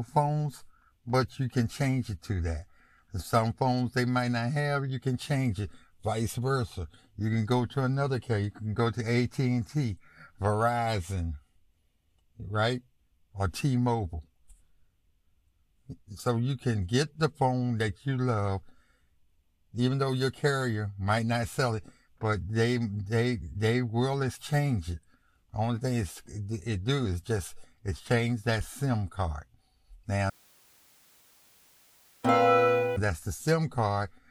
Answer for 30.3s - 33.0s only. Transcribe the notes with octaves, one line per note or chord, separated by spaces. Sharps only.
A#2 C4 B4 F5 E6